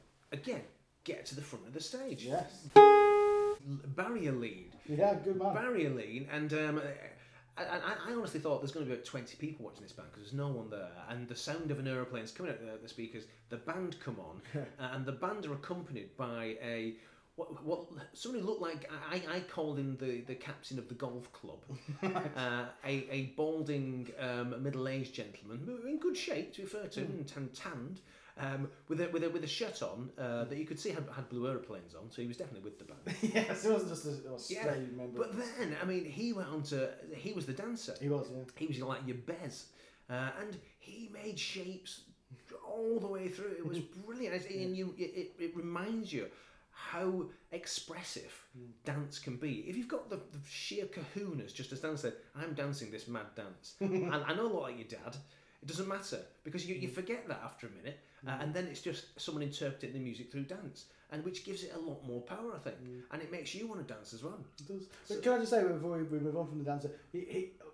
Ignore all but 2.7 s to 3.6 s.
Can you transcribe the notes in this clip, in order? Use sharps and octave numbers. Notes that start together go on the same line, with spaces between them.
G#4